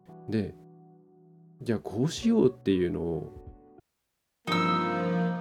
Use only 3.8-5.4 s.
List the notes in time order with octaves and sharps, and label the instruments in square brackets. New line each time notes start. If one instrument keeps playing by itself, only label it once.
[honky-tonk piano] G2 C3 E3 [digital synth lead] F3 [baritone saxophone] A#3 [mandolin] D#4 E6